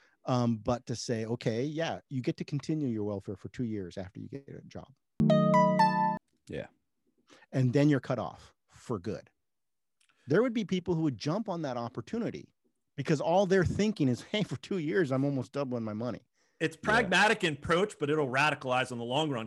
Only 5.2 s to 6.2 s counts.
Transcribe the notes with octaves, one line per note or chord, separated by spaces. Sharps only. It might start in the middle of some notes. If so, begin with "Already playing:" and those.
Already playing: D#3 F#3 A3
D#5
B5
A5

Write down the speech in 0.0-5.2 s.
um, but to say, okay, yeah, you get to continue your welfare for two years after you get a job.